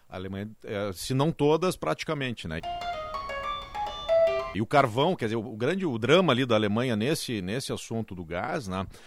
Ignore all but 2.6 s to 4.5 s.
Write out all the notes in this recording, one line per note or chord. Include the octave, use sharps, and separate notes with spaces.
F4
F5
D#5
C#6
C#5
D6
C#6
G#5
D5
E5
G4
C6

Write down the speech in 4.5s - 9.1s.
E o carvão, quer dizer, o, o grande o drama ali da Alemanha nesse, nesse assunto do gás, né?